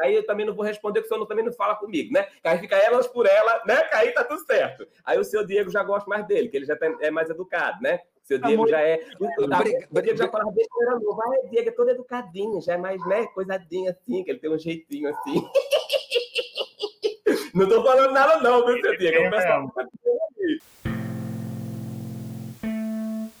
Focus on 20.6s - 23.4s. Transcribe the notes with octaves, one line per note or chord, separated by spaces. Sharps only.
A2 C3 F3
A3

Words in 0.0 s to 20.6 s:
Aí eu também não vou responder, que o senhor também não fala comigo, né? Que aí fica elas por ela, né? Que aí tá tudo certo. Aí o seu Diego já gosta mais dele, que ele já tá, é mais educado, né? O seu Diego já é. O Diego já fala besteira novo. Ah, o Diego é todo educadinho, já é mais, né? Coisadinho assim, que ele tem um jeitinho assim. Não tô falando nada, não, viu, seu Diego? O pessoal tá dizendo aí.